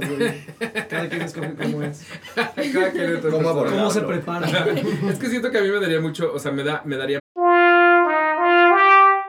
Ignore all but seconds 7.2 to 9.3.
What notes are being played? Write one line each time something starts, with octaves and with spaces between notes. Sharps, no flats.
F4
D#4
F4
G4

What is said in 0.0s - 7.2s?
güey. Cada quien escoge cómo es. Cada quien es ¿Cómo? Cómo se prepara. Es que siento que a mí me daría mucho, o sea, me, da, me daría